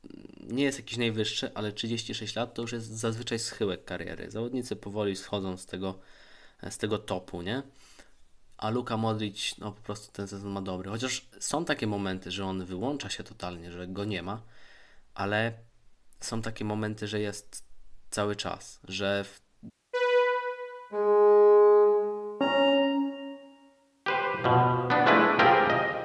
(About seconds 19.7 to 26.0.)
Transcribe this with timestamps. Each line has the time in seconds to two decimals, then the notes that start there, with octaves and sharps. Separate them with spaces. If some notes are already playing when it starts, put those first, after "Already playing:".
19.93 B4
20.92 G#3
22.41 C#4 A#5
24.06 G4 B4 C5
24.44 B2 F3
24.90 B3 D4
25.06 F3 G#3 A3 D4 E4 B4
25.39 C4 F4 G4 G#4 A#4
25.70 D#5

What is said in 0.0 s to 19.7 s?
nie jest jakiś najwyższy, ale 36 lat to już jest zazwyczaj schyłek kariery. Zawodnicy powoli schodzą z tego, z tego topu, nie? A Luka Modric, no po prostu ten sezon ma dobry. Chociaż są takie momenty, że on wyłącza się totalnie, że go nie ma, ale są takie momenty, że jest cały czas, że w,